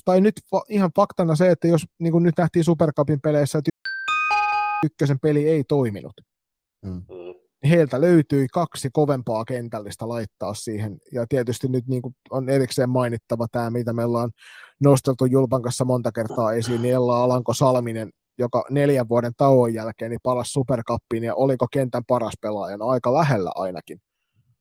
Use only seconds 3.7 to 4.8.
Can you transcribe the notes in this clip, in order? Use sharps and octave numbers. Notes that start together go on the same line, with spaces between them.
G6
D#6 D#7
G#5
G#5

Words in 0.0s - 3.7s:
Tai nyt fa- ihan faktana se, että jos niin kuin nyt nähtiin Supercupin peleissä, että